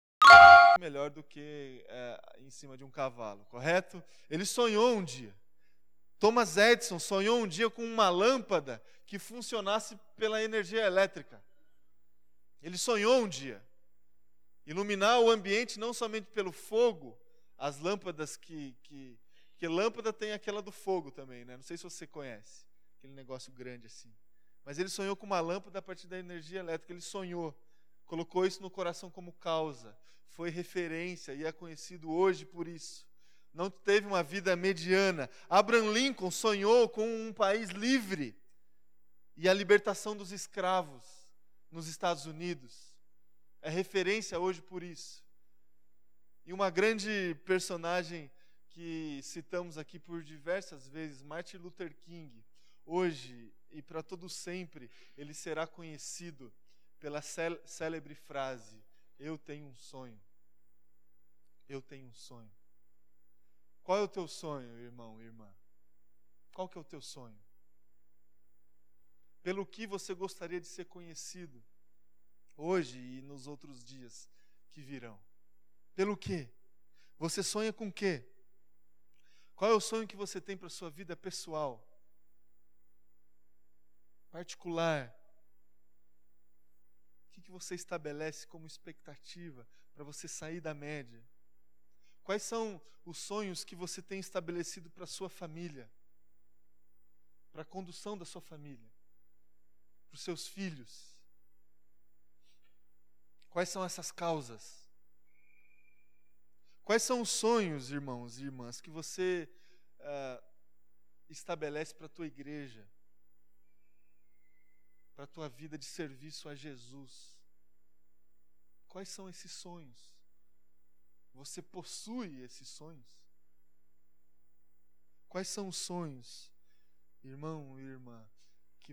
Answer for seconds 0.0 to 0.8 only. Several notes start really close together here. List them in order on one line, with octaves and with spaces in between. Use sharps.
D#6 C#6 F6 F5 G5